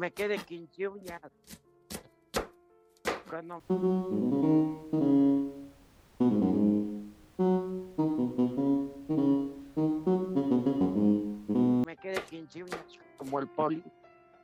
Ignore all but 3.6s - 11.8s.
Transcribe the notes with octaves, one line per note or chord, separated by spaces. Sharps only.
F#3
F#3
G#2
B2
C#3
D#3
D#3
C#3
B2
G#2
F#2
G#2
F#3
D#3
B2
B2
C#3
D#3
C#3
D#3
F#3
C#3
B2
C#3
F#2
G#2
G#2
B2